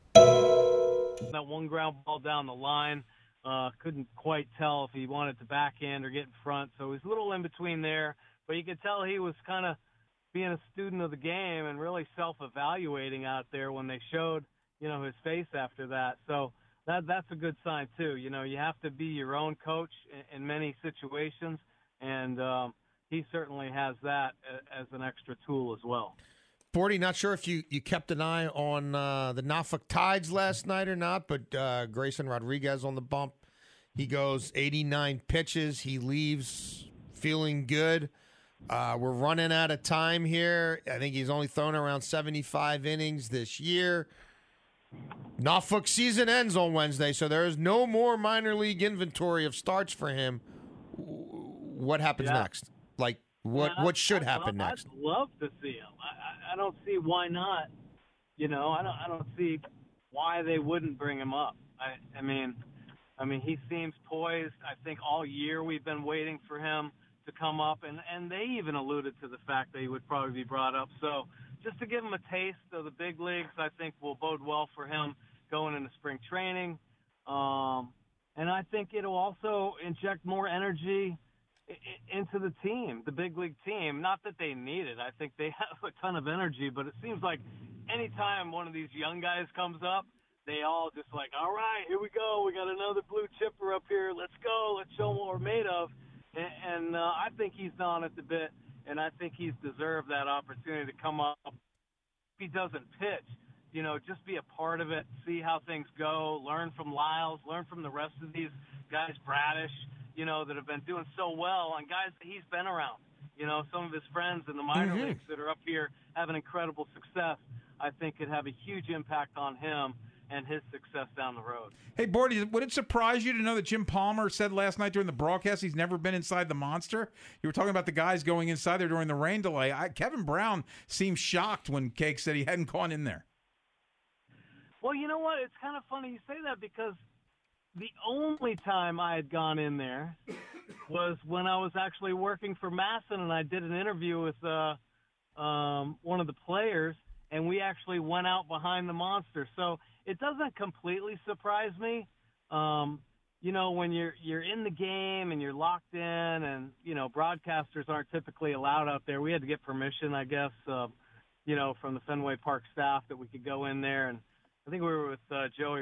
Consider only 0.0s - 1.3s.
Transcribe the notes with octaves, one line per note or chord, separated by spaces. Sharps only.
F#4 A#4 B4 E5